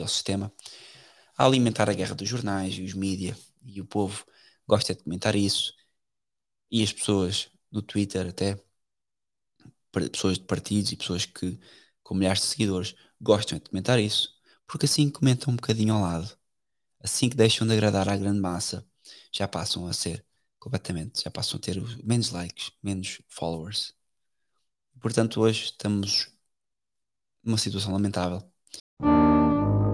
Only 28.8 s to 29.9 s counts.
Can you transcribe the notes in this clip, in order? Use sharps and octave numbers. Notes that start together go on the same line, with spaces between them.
D#2 D4
G#1